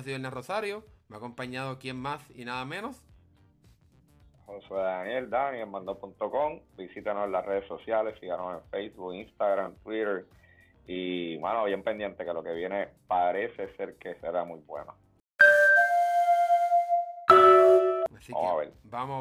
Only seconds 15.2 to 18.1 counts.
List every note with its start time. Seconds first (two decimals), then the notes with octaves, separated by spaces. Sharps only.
15.41 D5 G6
15.77 F5
17.30 F#4 D5 E5 E6